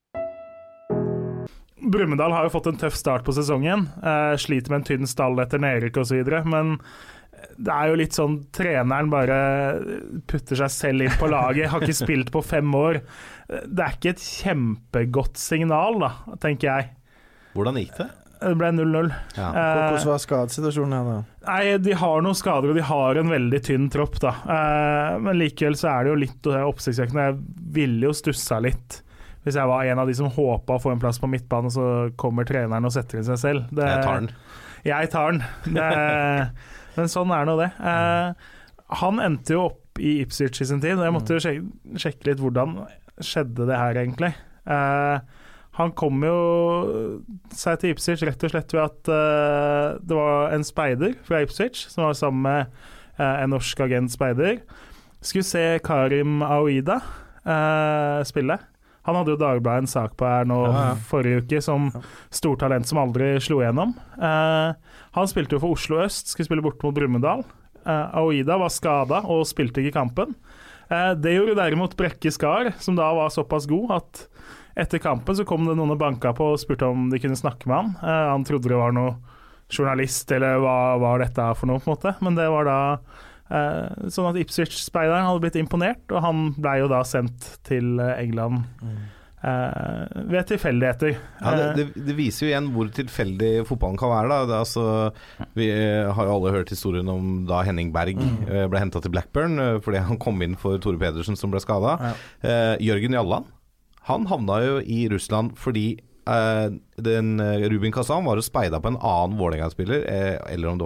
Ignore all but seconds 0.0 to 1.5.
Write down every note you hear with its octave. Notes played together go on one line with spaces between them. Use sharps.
E5
E2 B2 G#3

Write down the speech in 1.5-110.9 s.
Brumunddal har jo fått en tøff start på sesongen. Eh, sliter med en tynn stall etter nedrykk osv. Men det er jo litt sånn treneren bare putter seg selv inn på laget. Har ikke spilt på fem år. Det er ikke et kjempegodt signal, da, tenker jeg. Hvordan gikk det? Det ble 0-0. Ja. Eh, Hvordan var skadesituasjonen her, da? Nei, de har noen skader, og de har en veldig tynn tropp, da. Eh, men likevel så er det jo litt oppsiktsvekkende. Jeg ville jo stussa litt hvis jeg var en av de som håpa å få en plass på midtbanen, så kommer treneren og setter inn seg selv. Det, Jeg tar den. Jeg tar den. Det, men sånn er nå det. Eh, han endte jo opp i Ipswich i sin tid, og jeg måtte jo sjekke, sjekke litt hvordan skjedde det her, egentlig. Eh, han kom jo seg til Ipswich rett og slett ved at uh, det var en speider fra Ipswich som var sammen med uh, en norsk agent speider. Skulle se Karim Aouida uh, spille. Han hadde jo Dagbladet en sak på her nå Ja, ja. forrige uke som stortalent som aldri slo igjennom. Eh, han spilte jo for Oslo øst, skulle spille bort mot Brumunddal. Eh, Aouida var skada og spilte ikke kampen. Eh, det gjorde derimot Brekke Skar, som da var såpass god at etter kampen så kom det noen og banka på og spurte om de kunne snakke med han. Eh, han trodde det var noe journalist, eller hva var dette for noe, på en måte. Men det var da eh, sånn at Ipswich-speideren hadde blitt imponert, og han blei jo da sendt til England eh, ved tilfeldigheter. Ja, det, det, det viser jo igjen hvor tilfeldig fotballen kan være. Da. Altså, vi eh, har jo alle hørt historien om da Henning Berg mm. ble henta til Blackburn eh, fordi han kom inn for Tore Pedersen som ble skada. Eh, Jørgen Jalland han havna jo i Russland fordi eh, den, eh, Rubin Kazan var og speida på en annen Vålerenga-spiller, eh, eller om det